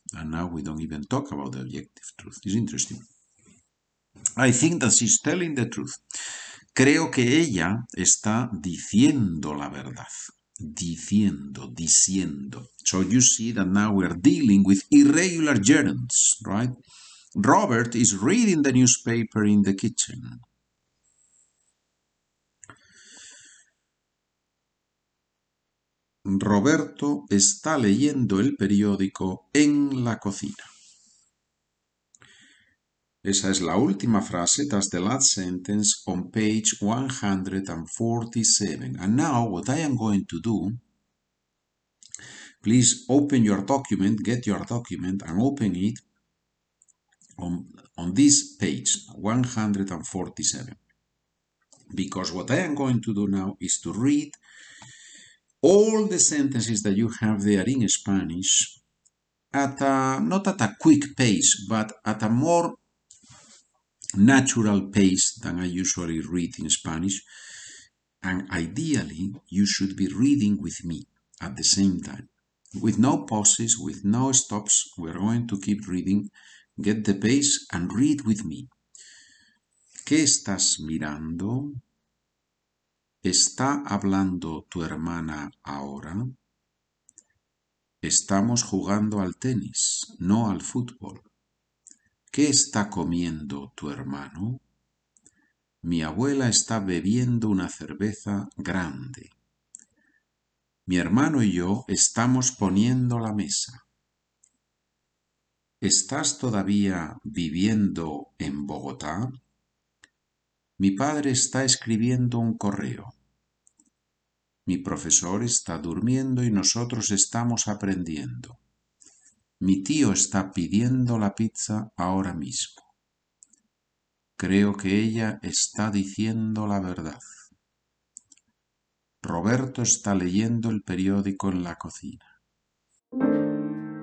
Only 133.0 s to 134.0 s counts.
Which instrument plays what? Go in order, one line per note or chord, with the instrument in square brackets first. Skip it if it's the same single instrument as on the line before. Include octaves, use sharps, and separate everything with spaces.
[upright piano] C4
[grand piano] D#3 A3 D#4 A4 C5 [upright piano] D4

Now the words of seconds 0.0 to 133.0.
and now we don't even talk about the objective truth. It's interesting. I think that she's telling the truth. Creo que ella está diciendo la verdad. Diciendo, diciendo. So you see that now we're dealing with irregular gerunds, right? Robert is reading the newspaper in the kitchen. Roberto está leyendo el periódico en la cocina. Esa es la última frase, that's the last sentence on page 147. And now what I am going to do, please open your document, get your document and open it on, on this page, 147. Because what I am going to do now is to read all the sentences that you have there in Spanish at a, not at a quick pace, but at a more natural pace than I usually read in Spanish. And ideally, you should be reading with me at the same time. With no pauses, with no stops, we're going to keep reading. Get the pace and read with me. ¿Qué estás mirando? ¿Está hablando tu hermana ahora? Estamos jugando al tenis, no al fútbol. ¿Qué está comiendo tu hermano? Mi abuela está bebiendo una cerveza grande. Mi hermano y yo estamos poniendo la mesa. ¿Estás todavía viviendo en Bogotá? Mi padre está escribiendo un correo. Mi profesor está durmiendo y nosotros estamos aprendiendo. Mi tío está pidiendo la pizza ahora mismo. Creo que ella está diciendo la verdad. Roberto está leyendo el periódico en la cocina.